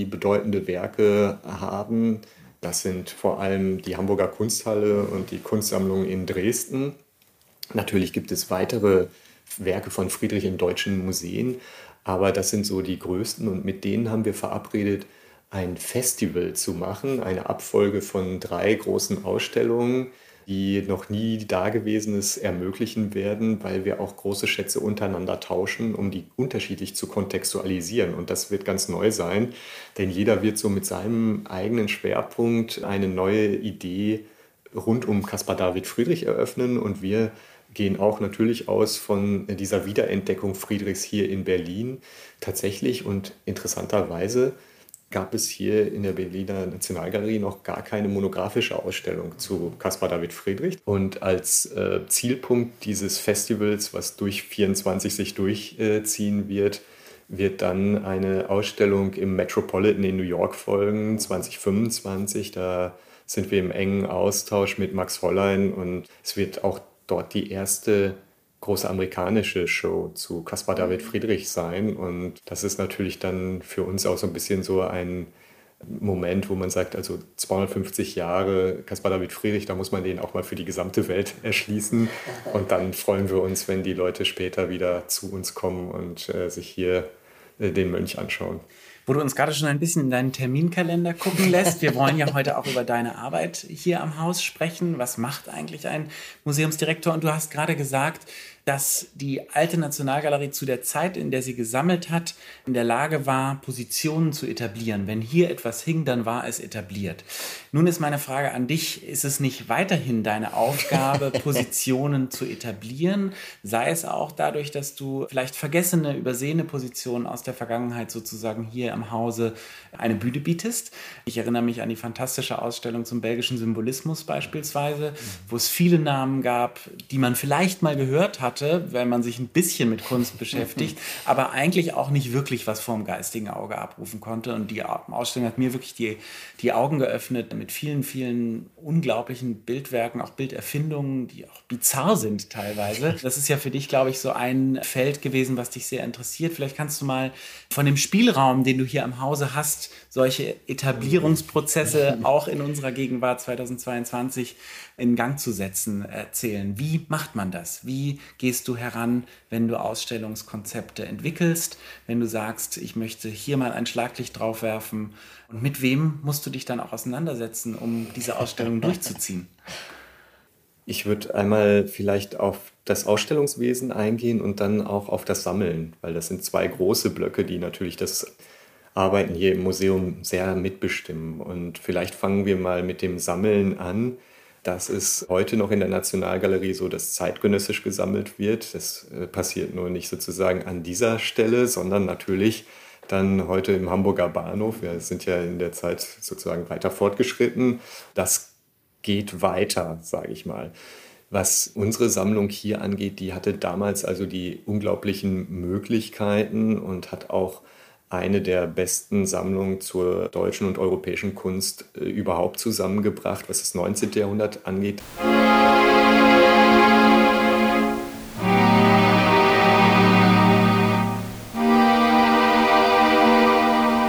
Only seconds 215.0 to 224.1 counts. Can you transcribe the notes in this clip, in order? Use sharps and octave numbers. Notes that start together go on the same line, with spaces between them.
A3 C#4 F4 G#4 C5
A2 F#3 B3 D#4 G4
A#3 D#4 G4 B4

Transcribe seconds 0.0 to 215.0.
bedeutende Werke haben. Das sind vor allem die Hamburger Kunsthalle und die Kunstsammlung in Dresden. Natürlich gibt es weitere Werke von Friedrich in deutschen Museen, aber das sind so die größten und mit denen haben wir verabredet, ein Festival zu machen, eine Abfolge von drei großen Ausstellungen, die noch nie Dagewesenes ermöglichen werden, weil wir auch große Schätze untereinander tauschen, um die unterschiedlich zu kontextualisieren. Und das wird ganz neu sein, denn jeder wird so mit seinem eigenen Schwerpunkt eine neue Idee rund um Caspar David Friedrich eröffnen und wir gehen auch natürlich aus von dieser Wiederentdeckung Friedrichs hier in Berlin. Tatsächlich und interessanterweise gab es hier in der Berliner Nationalgalerie noch gar keine monografische Ausstellung zu Caspar David Friedrich. Und als äh, Zielpunkt dieses Festivals, was durch 24 sich durchziehen wird, wird dann eine Ausstellung im Metropolitan in New York folgen, 2025. Da sind wir im engen Austausch mit Max Hollein und es wird auch dort die erste große amerikanische Show zu Caspar David Friedrich sein. Und das ist natürlich dann für uns auch so ein bisschen so ein Moment, wo man sagt, also 250 Jahre Caspar David Friedrich, da muss man den auch mal für die gesamte Welt erschließen. Und dann freuen wir uns, wenn die Leute später wieder zu uns kommen und äh, sich hier äh, den Mönch anschauen wo du uns gerade schon ein bisschen in deinen Terminkalender gucken lässt. Wir wollen ja heute auch über deine Arbeit hier am Haus sprechen. Was macht eigentlich ein Museumsdirektor? Und du hast gerade gesagt, dass die alte Nationalgalerie zu der Zeit, in der sie gesammelt hat, in der Lage war, Positionen zu etablieren. Wenn hier etwas hing, dann war es etabliert. Nun ist meine Frage an dich, ist es nicht weiterhin deine Aufgabe, Positionen zu etablieren? Sei es auch dadurch, dass du vielleicht vergessene, übersehene Positionen aus der Vergangenheit sozusagen hier am Hause eine Bühne bietest. Ich erinnere mich an die fantastische Ausstellung zum belgischen Symbolismus beispielsweise, wo es viele Namen gab, die man vielleicht mal gehört hat, hatte, wenn man sich ein bisschen mit Kunst beschäftigt, aber eigentlich auch nicht wirklich was vom geistigen Auge abrufen konnte. Und die Ausstellung hat mir wirklich die, die Augen geöffnet mit vielen, vielen unglaublichen Bildwerken, auch Bilderfindungen, die auch bizarr sind teilweise. Das ist ja für dich, glaube ich, so ein Feld gewesen, was dich sehr interessiert. Vielleicht kannst du mal von dem Spielraum, den du hier am Hause hast, solche Etablierungsprozesse auch in unserer Gegenwart 2022 in Gang zu setzen, erzählen. Wie macht man das? Wie gehst du heran, wenn du Ausstellungskonzepte entwickelst, wenn du sagst, ich möchte hier mal ein Schlaglicht drauf werfen und mit wem musst du dich dann auch auseinandersetzen, um diese Ausstellung durchzuziehen? Ich würde einmal vielleicht auf das Ausstellungswesen eingehen und dann auch auf das Sammeln, weil das sind zwei große Blöcke, die natürlich das Arbeiten hier im Museum sehr mitbestimmen. Und vielleicht fangen wir mal mit dem Sammeln an. Das ist heute noch in der Nationalgalerie so, dass zeitgenössisch gesammelt wird. Das äh, passiert nur nicht sozusagen an dieser Stelle, sondern natürlich dann heute im Hamburger Bahnhof. Wir sind ja in der Zeit sozusagen weiter fortgeschritten. Das geht weiter, sage ich mal. Was unsere Sammlung hier angeht, die hatte damals also die unglaublichen Möglichkeiten und hat auch eine der besten Sammlungen zur deutschen und europäischen Kunst äh, überhaupt zusammengebracht, was das 19. Jahrhundert angeht.